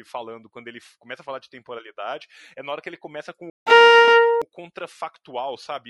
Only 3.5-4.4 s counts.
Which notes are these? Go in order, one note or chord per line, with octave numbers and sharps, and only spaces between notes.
A#4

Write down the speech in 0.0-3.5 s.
falando quando ele começa a falar de temporalidade é na hora que ele começa com